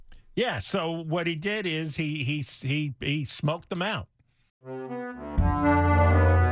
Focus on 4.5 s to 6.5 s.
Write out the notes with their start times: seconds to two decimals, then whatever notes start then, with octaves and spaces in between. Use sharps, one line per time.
4.63 C3
4.88 B3
5.13 D2
5.37 F2 D3
5.62 D4
5.87 D#2
6.11 B3
6.36 B2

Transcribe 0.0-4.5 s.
Yeah. So what he did is he he he he smoked them out.